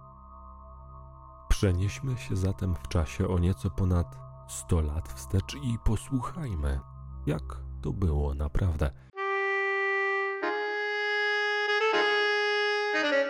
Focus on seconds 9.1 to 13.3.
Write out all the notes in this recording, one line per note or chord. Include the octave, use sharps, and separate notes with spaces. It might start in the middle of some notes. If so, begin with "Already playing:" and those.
G4
D#4 F4 G#4
G#4
A4
D#4 F4 G#4
D#4
D4
C#4